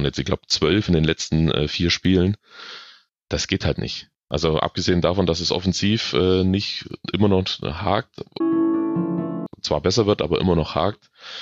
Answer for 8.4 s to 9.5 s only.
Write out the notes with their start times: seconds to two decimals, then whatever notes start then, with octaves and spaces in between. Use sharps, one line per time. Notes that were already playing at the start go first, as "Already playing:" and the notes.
Already playing: C#4 E4
8.52 A3
8.74 D4
8.95 F3
9.18 A3